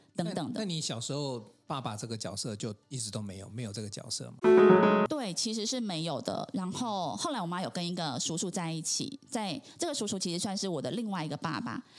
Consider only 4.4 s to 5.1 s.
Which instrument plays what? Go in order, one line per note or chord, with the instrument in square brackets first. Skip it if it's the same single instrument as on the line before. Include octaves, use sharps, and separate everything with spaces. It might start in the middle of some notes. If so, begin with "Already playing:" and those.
[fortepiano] A3 [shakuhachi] F#4
[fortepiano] G#3
F#3
G#3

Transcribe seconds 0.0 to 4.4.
等等的，那你小时候爸爸这个角色就一直都没有，没有这个角色吗？